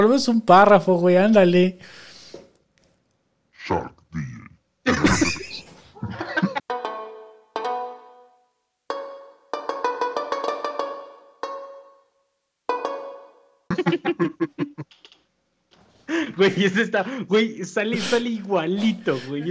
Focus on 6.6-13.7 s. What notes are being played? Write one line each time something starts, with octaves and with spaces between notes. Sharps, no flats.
B3
A3
A3
B3
C#5
D5
C#5
B4
B4
D5
C#5
C#5
D5
D5
C#5
C#5
B4
C#5